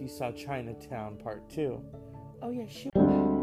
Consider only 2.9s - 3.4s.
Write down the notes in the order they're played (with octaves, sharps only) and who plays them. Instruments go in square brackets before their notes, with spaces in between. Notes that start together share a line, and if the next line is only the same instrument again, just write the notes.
[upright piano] D2 D3 G#3 C4 [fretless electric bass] G3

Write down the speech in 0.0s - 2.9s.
you saw Chinatown Part 2. Oh, yeah, she